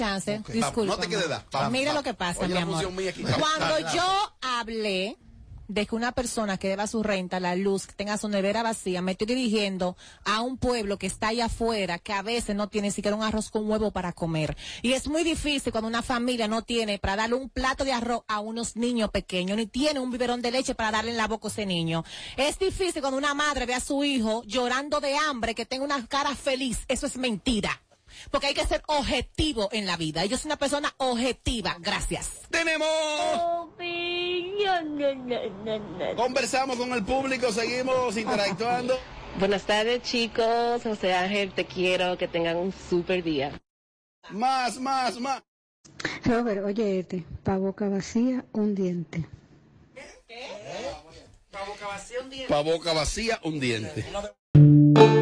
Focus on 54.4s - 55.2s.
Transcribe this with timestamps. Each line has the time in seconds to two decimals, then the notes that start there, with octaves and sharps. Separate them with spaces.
54.55 D3
54.96 A3 F4 A4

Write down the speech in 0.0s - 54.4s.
un chance, Ok. disculpa. no te quedes da. Va, Mira va. lo que pasa, Oye, mi amor. Cuando yo hablé de que una persona que deba su renta, la luz, que tenga su nevera vacía, me estoy dirigiendo a un pueblo que está allá afuera, que a veces no tiene siquiera un arroz con huevo para comer. Y es muy difícil cuando una familia no tiene para darle un plato de arroz a unos niños pequeños, ni tiene un biberón de leche para darle en la boca a ese niño. Es difícil cuando una madre ve a su hijo llorando de hambre, que tenga una cara feliz. Eso es mentira. Porque hay que ser objetivo en la vida. Yo soy una persona objetiva. Gracias. Tenemos. Conversamos con el público, seguimos interactuando. Buenas tardes chicos, José Ángel, te quiero, que tengan un super día. Más, más, más. Robert, oye este, pa' boca vacía, un diente. Pa' boca vacía, un diente.